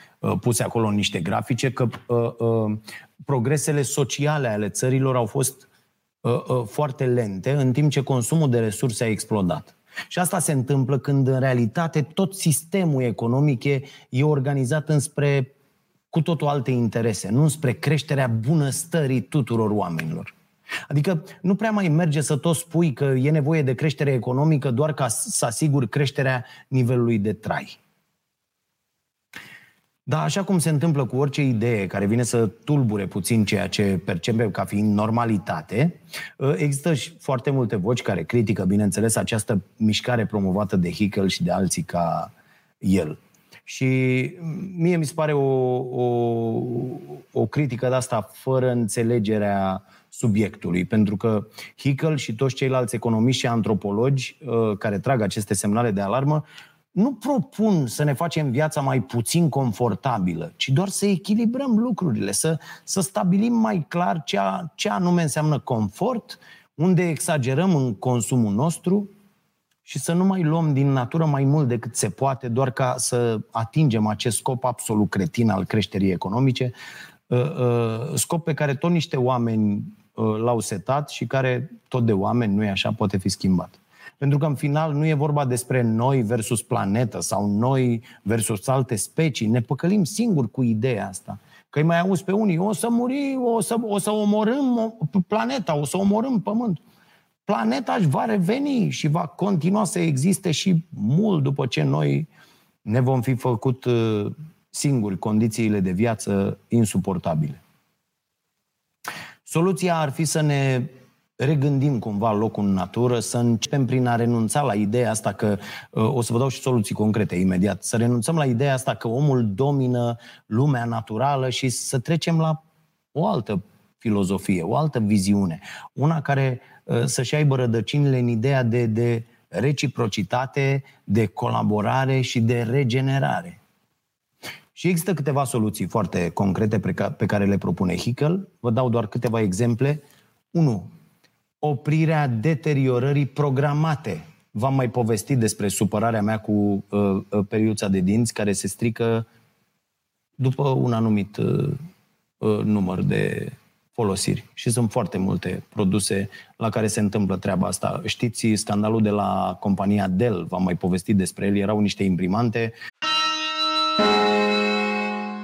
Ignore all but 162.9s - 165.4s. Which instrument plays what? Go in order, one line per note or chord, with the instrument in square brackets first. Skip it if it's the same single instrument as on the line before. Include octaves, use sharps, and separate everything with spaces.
[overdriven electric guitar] D#4 [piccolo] E6
[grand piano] G#3 [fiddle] F#4 C5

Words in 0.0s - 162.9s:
uh, puse acolo în niște grafice, că uh, progresele sociale ale țărilor au fost foarte lente, în timp ce consumul de resurse a explodat. Și asta se întâmplă când, în realitate, tot sistemul economic e, e organizat înspre cu totul alte interese, nu spre creșterea bunăstării tuturor oamenilor. Adică nu prea mai merge să tot spui că e nevoie de creștere economică doar ca să asiguri creșterea nivelului de trai. Da, așa cum se întâmplă cu orice idee care vine să tulbure puțin ceea ce percepem ca fiind normalitate, ă, există și foarte multe voci care critică, bineînțeles, această mișcare promovată de Hickel și de alții ca el. Și mie mi se pare o, o, o critică de asta fără înțelegerea subiectului, pentru că Hickel și toți ceilalți economiști și antropologi uh, care trag aceste semnale de alarmă nu propun să ne facem viața mai puțin confortabilă, ci doar să echilibrăm lucrurile, să, să stabilim mai clar ce, a, ce anume înseamnă confort, unde exagerăm în consumul nostru și să nu mai luăm din natură mai mult decât se poate, doar ca să atingem acest scop absolut cretin al creșterii economice, uh, uh, scop pe care tot niște oameni Uh, l-au setat și care tot de oameni, nu e așa, poate fi schimbat. Pentru că în final nu e vorba despre noi versus planetă sau noi versus alte specii. Ne păcălim singur cu ideea asta. Că îi mai auzi pe unii, o să muri, o să, o să omorâm planeta, o să omorâm pământ. Planeta își va reveni și va continua să existe și mult după ce noi ne vom fi făcut uh, singuri condițiile de viață insuportabile. Soluția ar fi să ne regândim cumva locul în natură, să începem prin a renunța la ideea asta că, uh, o să vă dau și soluții concrete imediat, să renunțăm la ideea asta că omul domină lumea naturală și să trecem la o altă filozofie, o altă viziune, una care uh, să-și aibă rădăcinile în ideea de, de reciprocitate, de colaborare și de regenerare. Și există câteva soluții foarte concrete pe care le propune Hickel. Vă dau doar câteva exemple. 1. Oprirea deteriorării programate. V-am mai povestit despre supărarea mea cu uh, uh, periuța de dinți care se strică după un anumit uh, uh, număr de folosiri. Și sunt foarte multe produse la care se întâmplă treaba asta. Știți scandalul de la compania Dell, v-am mai povestit despre el, erau niște imprimante